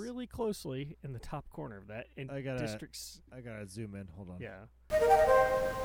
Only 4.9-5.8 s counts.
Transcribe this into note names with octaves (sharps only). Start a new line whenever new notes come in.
D#5
A#4
G5
D#5
C5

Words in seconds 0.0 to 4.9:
really closely in the top corner of that, in I gotta- districts, I gotta zoom in. Hold on. yeah,